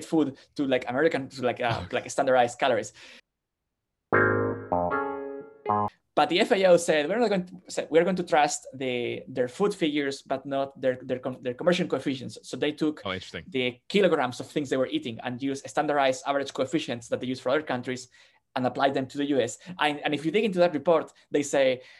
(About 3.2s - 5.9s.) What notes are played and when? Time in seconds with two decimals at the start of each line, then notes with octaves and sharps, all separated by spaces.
4.13 G#1 A#3 C4 C#5 G#5
4.72 F2
4.91 C#4 G#4 A4
5.66 G#2 G#4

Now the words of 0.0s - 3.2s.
food to like American to like uh, like standardized calories.